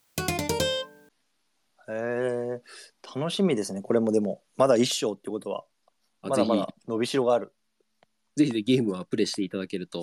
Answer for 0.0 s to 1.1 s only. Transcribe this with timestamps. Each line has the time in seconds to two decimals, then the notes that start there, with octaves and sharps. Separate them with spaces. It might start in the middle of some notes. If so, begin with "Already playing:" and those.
0.18 F#4
0.28 F4
0.39 D4
0.49 A#4
0.60 C5